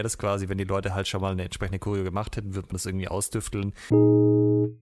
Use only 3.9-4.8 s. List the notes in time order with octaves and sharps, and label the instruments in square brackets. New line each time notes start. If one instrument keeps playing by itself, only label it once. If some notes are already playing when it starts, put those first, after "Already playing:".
[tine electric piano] A#2 D#4 G#4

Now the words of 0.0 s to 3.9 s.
das quasi, wenn die Leute halt schon mal eine entsprechende Choreo gemacht hätten, würde man das irgendwie ausdüfteln